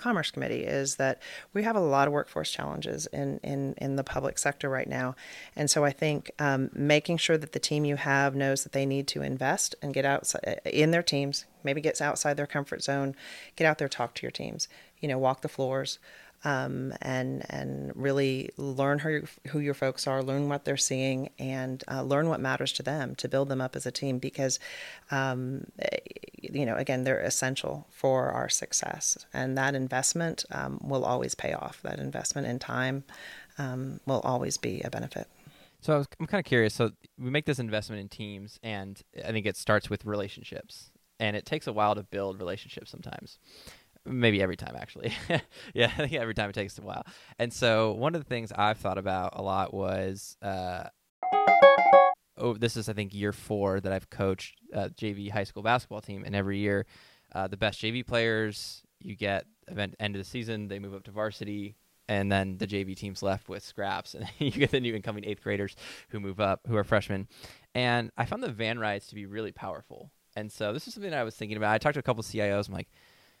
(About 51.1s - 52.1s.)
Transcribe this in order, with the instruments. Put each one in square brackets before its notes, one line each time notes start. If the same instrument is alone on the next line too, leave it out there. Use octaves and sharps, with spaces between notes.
[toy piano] F#5
[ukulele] G#4 [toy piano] G5
[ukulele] F5 [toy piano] G5
[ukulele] C#5 [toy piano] G#5
[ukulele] F5 [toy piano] G#5
[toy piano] G5
[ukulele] C#5 [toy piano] F#5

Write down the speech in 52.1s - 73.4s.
oh this is i think year four that i've coached uh, jv high school basketball team. And every year uh, the best jv players you get event end of the season they move up to varsity and then the jv team's left with scraps. And you get the new incoming eighth graders who move up who are freshmen. And i found the van rides to be really powerful. And so this is something i was thinking about. I talked to a couple cios i'm like